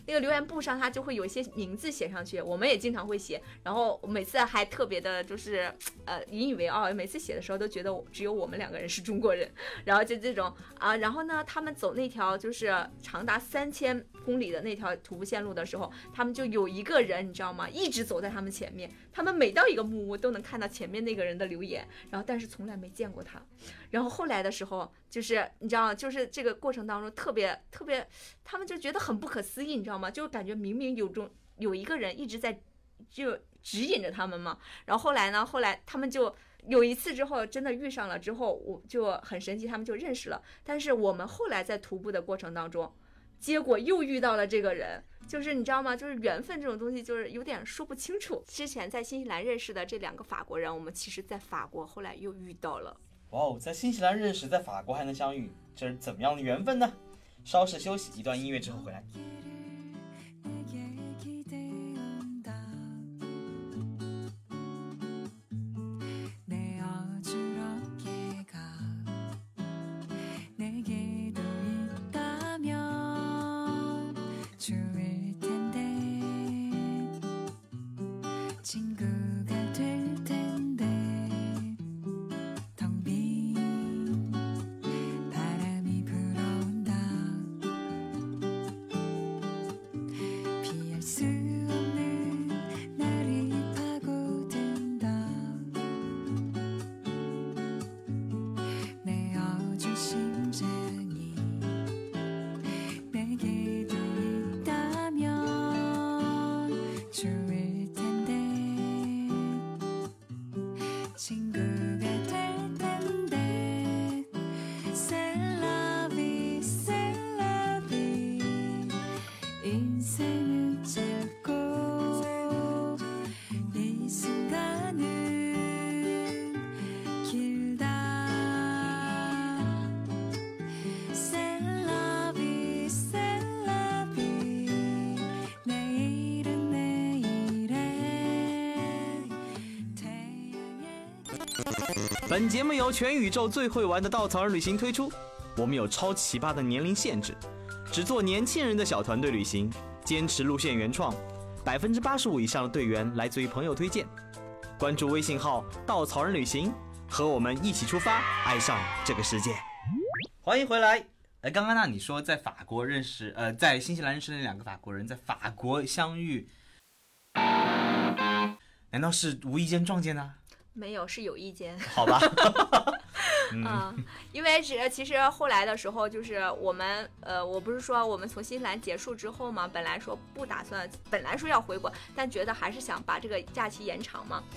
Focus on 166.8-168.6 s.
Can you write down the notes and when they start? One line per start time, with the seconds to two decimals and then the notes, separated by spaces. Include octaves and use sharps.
167.37 A#2 G3 E4 A#4 A5
167.64 A#2 F#3 G3 B3 D#4 F4
168.18 G#3 C5